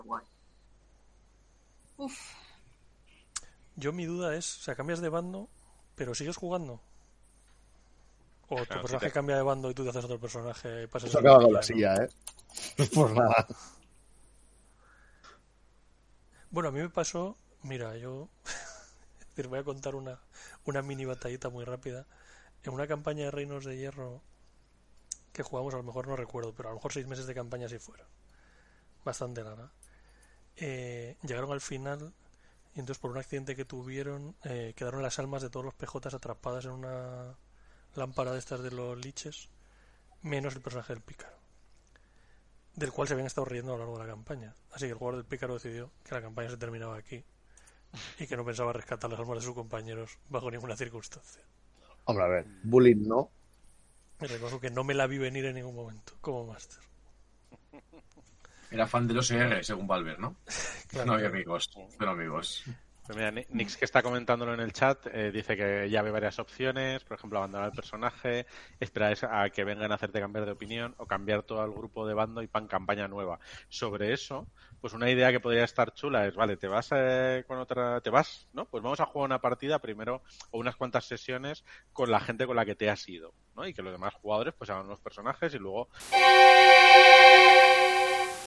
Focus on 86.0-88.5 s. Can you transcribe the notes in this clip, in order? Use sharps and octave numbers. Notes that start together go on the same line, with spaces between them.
F#4 C5 G5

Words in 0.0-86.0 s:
guay. Uf. Yo mi duda es, o sea, cambias de bando, pero sigues jugando. O tu personaje cambia de bando y tú te haces otro personaje y pasas Eso acaba con la silla, ¿eh? por nada. Bueno, a mí me pasó, mira, yo decir, voy a contar una, una mini batallita muy rápida. En una campaña de Reinos de Hierro que jugamos, a lo mejor no recuerdo, pero a lo mejor seis meses de campaña si fuera. Bastante larga. Eh, llegaron al final y entonces por un accidente que tuvieron eh, quedaron las almas de todos los PJs atrapadas en una lámpara de estas de los liches, menos el personaje del pícaro, del cual se habían estado riendo a lo largo de la campaña. Así que el jugador del pícaro decidió que la campaña se terminaba aquí y que no pensaba rescatar las almas de sus compañeros bajo ninguna circunstancia. Hombre, a ver, bullying no. Me recuerdo que no me la vi venir en ningún momento como máster. Era fan de los OCR, según Valver, ¿no? No hay amigos, pero amigos. Pues mira, Nix que está comentándolo en el chat eh, dice que ya ve varias opciones, por ejemplo, abandonar el personaje, esperar a que vengan a hacerte cambiar de opinión o cambiar todo el grupo de bando y pan campaña nueva. Sobre eso, pues una idea que podría estar chula es, vale, te vas eh, con otra, te vas, ¿no? Pues vamos a jugar una partida primero o unas cuantas sesiones con la gente con la que te has ido, Y que los demás jugadores pues hagan unos personajes y luego